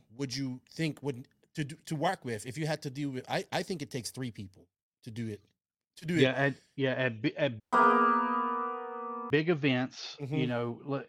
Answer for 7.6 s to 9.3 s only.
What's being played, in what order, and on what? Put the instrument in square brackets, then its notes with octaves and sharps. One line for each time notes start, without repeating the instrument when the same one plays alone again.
[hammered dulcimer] A#3 B3